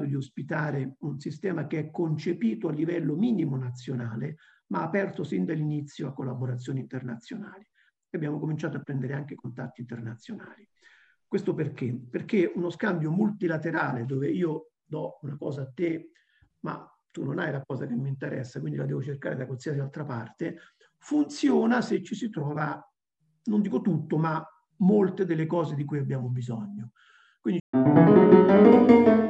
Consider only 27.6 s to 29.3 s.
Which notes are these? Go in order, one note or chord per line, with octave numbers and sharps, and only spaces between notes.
C3
D3
E3
G#3
F#3
G#3
F#3
G3
G#3
A#3
B3
A#3
A3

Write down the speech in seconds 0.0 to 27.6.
di ospitare un sistema che è concepito a livello minimo nazionale, ma aperto sin dall'inizio a collaborazioni internazionali. E abbiamo cominciato a prendere anche contatti internazionali. Questo perché? Perché uno scambio multilaterale dove io do una cosa a te, ma tu non hai la cosa che mi interessa, quindi la devo cercare da qualsiasi altra parte, funziona se ci si trova, non dico tutto, ma molte delle cose di cui abbiamo bisogno. Quindi